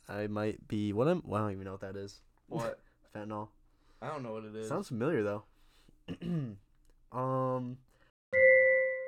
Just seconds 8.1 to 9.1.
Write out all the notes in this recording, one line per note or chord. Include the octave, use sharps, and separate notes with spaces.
C5 B6 C7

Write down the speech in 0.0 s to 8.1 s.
I might be. What am. Well, I don't even know what that is. What? Fentanyl. I don't know what it is. Sounds familiar, though. um.